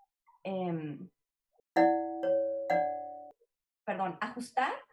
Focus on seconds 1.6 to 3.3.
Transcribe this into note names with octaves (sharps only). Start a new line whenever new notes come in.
E4 D5 F#5
C#5
D4 D5 F#5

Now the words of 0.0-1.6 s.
em,